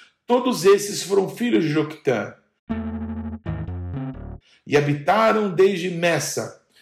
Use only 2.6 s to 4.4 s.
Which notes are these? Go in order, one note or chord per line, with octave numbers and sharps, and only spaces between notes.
E2 A3 A#3
D#2 G#2 D#3 E3
F2
C#3 C4
D1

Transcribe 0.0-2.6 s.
Todos esses foram filhos de Joctã